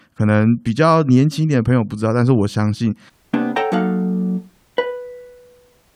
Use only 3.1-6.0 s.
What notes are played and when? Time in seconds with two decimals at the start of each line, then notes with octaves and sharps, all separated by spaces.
3.34 C3 A#3 B3 D4
3.56 A4 C#5 F#5 G5 A5 A#5
3.72 F#3 A#3 D#4 A4 F5 F#5
4.78 B4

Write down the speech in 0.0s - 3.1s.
可能比较年轻一点的朋友不知道，但是我相信